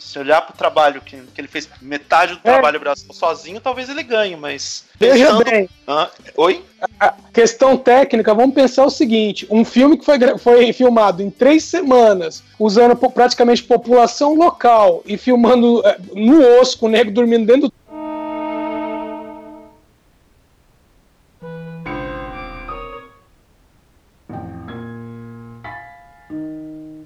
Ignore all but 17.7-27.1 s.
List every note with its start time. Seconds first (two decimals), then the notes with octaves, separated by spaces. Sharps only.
17.91 A3 D#4
21.42 E3 B4
21.86 G#1 C#2 B2 D4 C5
22.30 D#1 C4 D6
22.68 A#4 C#5 D#6
24.29 A1 F2 G5
24.68 A#2 G#6
25.64 F5 G#5 B5 A6 B6
26.30 D#3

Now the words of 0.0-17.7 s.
Se olhar pro trabalho que, que ele fez metade do É. trabalho sozinho, talvez ele ganhe, mas. Veja Pensando. bem, Ah, oi? questão técnica, vamos pensar o seguinte: um filme que foi, foi filmado em três semanas, usando praticamente população local e filmando é, no osso com o nego dormindo dentro do